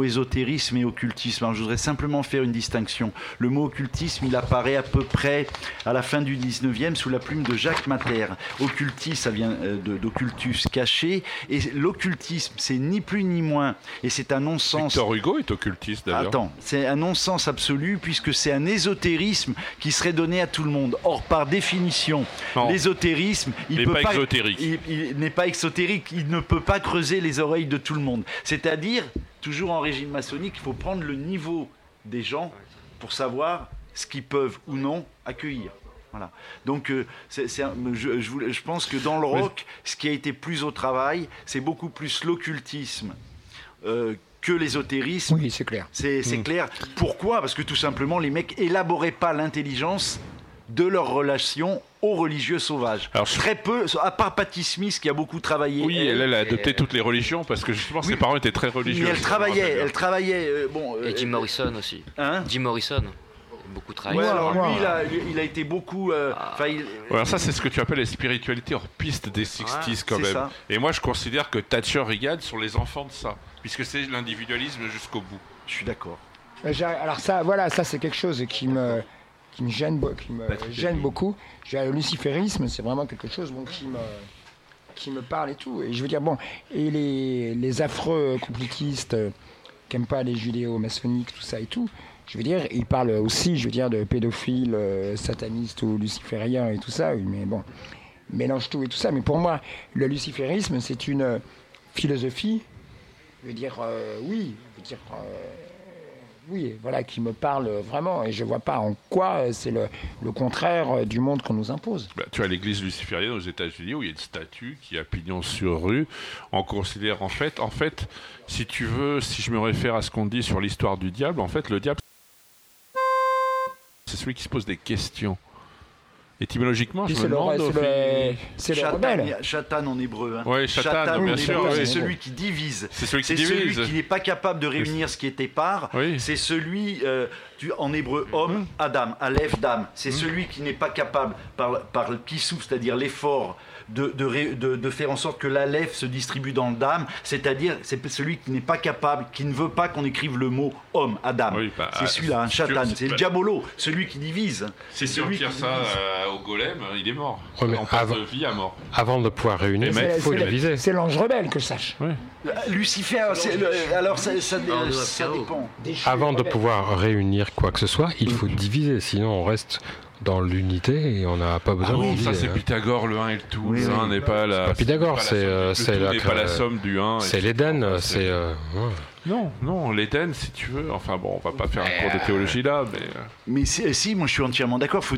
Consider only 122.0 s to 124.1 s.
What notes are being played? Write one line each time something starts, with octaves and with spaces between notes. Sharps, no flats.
C5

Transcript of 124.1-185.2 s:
c'est celui qui se pose des questions. Étymologiquement, je me c'est le, demande. c'est le, c'est rebelle. Shatan en hébreu. Hein. Ouais, Shatan, Shatan, bien en sûr, hébreu, oui. c'est celui qui divise. C'est celui qui C'est celui divise. qui n'est pas capable de réunir ce qui est épars. Oui. C'est celui, euh, tu- en hébreu, homme, Adam, Aleph, Dam. C'est celui qui n'est pas capable, par, par le kissou, c'est-à-dire l'effort, de, de, ré- de- de faire en sorte que l'Aleph se distribue dans le Dam. C'est-à-dire, c'est celui qui n'est pas capable, qui ne veut pas qu'on écrive le mot homme, Adam. Oui, bah, c'est celui-là, un Shatan. si- C'est le diabolo, celui qui divise. Celui retires qui ça euh, au golem, euh, il est mort. Ouais, mais On passe avant- de vie à mort. Avant de pouvoir réunir, il faut C'est les la- viser. C'est l'ange rebelle que je sache. Lucifer, c'est le- alors ça, ça, Hors de ça dépend. Avant de pouvoir réunir quoi que ce soit, il faut diviser, sinon on reste dans l'unité et on n'a pas besoin Ah de oui, diviser. ça c'est hein. Pythagore le 1 et le tout. Oui, le oui. 1 n'est pas la. pas Pythagore, la c'est, euh, la- n'est pas la somme du 1. et C'est l'Éden, c'est. Euh. Non, non, l'Éden, si tu veux. Enfin bon, on va pas faire un cours de théologie là, mais. euh, Mais si, si, moi je suis entièrement d'accord, faut